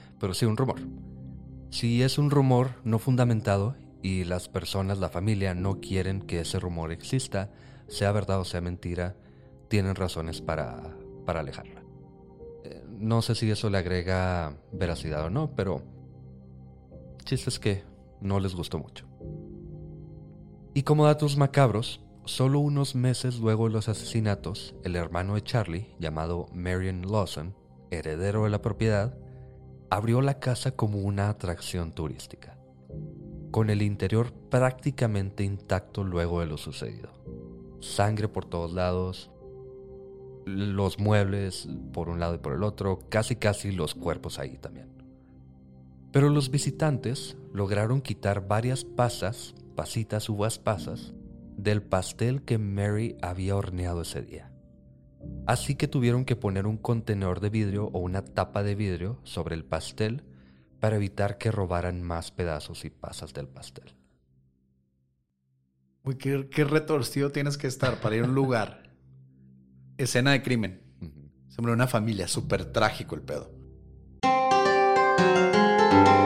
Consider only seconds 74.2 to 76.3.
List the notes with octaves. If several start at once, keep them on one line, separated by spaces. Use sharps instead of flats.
C4
G4
D5
C5
F#3
F5
G#3
A4
G2
C4